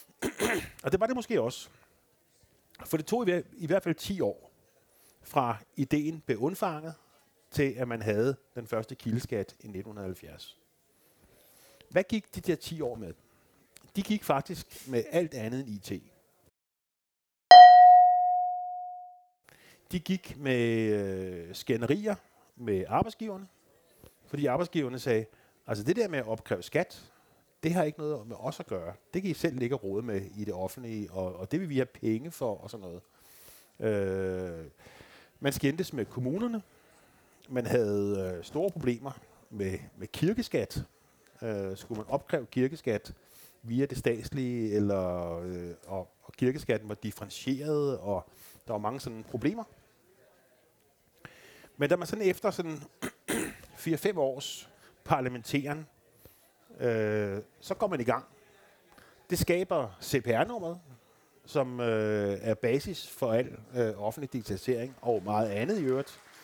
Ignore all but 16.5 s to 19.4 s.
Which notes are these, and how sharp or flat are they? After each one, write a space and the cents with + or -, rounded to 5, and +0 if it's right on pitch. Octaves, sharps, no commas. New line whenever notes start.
F#5 -45